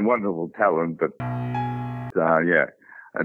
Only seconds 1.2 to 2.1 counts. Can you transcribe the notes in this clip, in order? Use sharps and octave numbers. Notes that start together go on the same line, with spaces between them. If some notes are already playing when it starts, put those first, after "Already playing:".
Already playing: B1 B2
G#5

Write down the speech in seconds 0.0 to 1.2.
wonderful talent, but